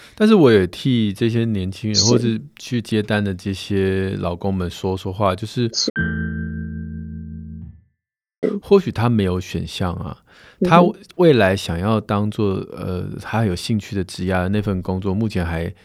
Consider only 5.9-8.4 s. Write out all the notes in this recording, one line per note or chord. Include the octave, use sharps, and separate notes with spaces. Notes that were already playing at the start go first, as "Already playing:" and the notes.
E2 E3 A3 G6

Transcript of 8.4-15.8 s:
或许他没有选项啊，他未来想要当做呃他有兴趣的职业的那份工作，目前还